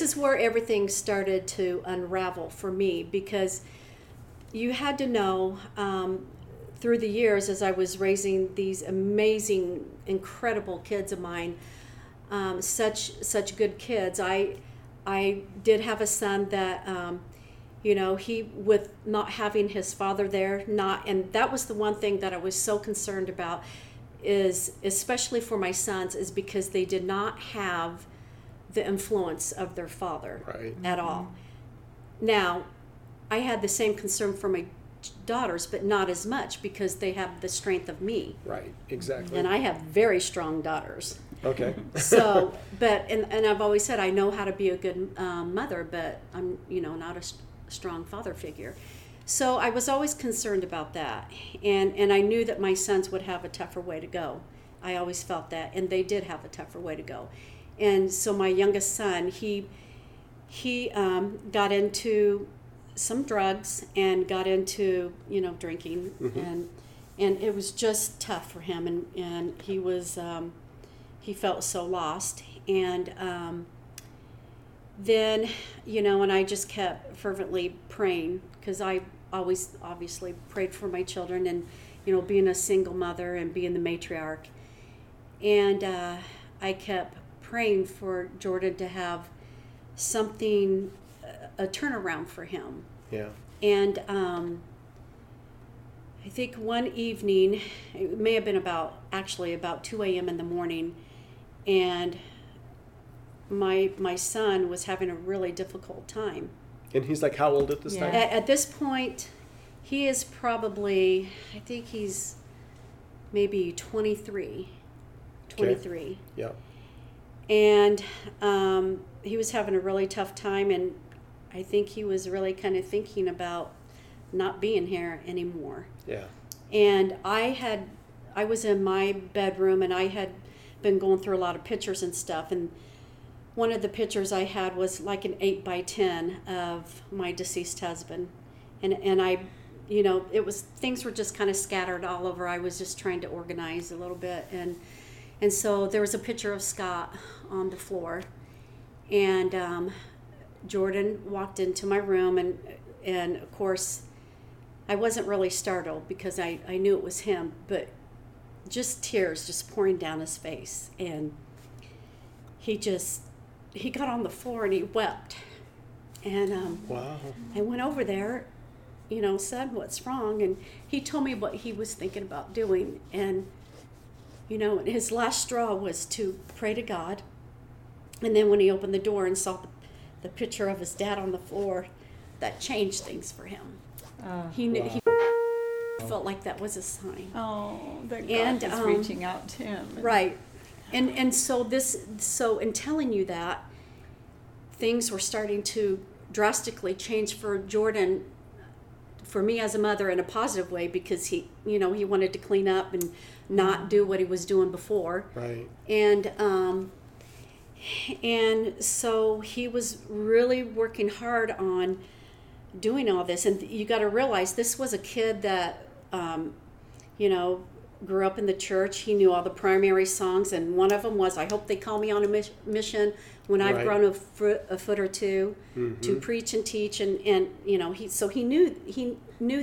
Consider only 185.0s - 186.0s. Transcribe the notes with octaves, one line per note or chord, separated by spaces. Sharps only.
A#4